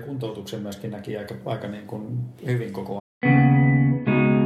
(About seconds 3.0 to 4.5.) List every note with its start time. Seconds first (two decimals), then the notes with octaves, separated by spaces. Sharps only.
3.23 D#2 C#3 B3
4.07 C#2 B2 G#3 D#4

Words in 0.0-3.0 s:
kuntoutuksen myöskin näki aika, aika niin kuin hyvin koko